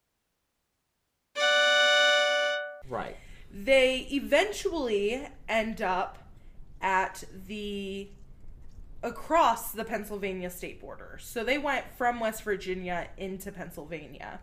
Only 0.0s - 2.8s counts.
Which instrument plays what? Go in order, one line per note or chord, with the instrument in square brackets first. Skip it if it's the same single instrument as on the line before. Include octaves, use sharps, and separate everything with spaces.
[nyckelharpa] D5 F#5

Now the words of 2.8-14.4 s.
Right. They eventually end up at the across the Pennsylvania state border. So they went from West Virginia into Pennsylvania.